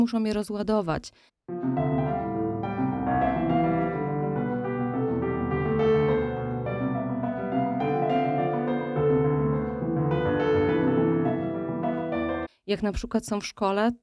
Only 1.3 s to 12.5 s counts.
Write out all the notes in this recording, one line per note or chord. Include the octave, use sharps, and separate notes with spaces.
F3
C3
D2 E5
C3
G5
G3 F5
A2
A2
A2
G3 G5
C3
C2 G5
C2
C4 E5
E3
E3 F5
G3
G3
D3
D3
G3
B2 B4
B3
B2 G4
B2
C3 A4
E2
G3 G4
E2
D2 G4
A3
A3 A4
D2
B3 C5
B2
B2
B2
G3 D5
C3
B3 E5
B3
B3 E5
G3
C3 F5
B3
D3 G5
F3
E5
C4 F5
D3
F3 D5
B3
B3 C5
B3
D2 A4
C3
D2
A3
B3 C5
B3
E3
D2
F3 B4
G2
F3 A4
G2
E3 B4
C3
A4
E3
B3
E3 E5
G3
G3
E3
B3 E5
B3
E2 D5
C5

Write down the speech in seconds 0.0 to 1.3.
muszą je rozładować.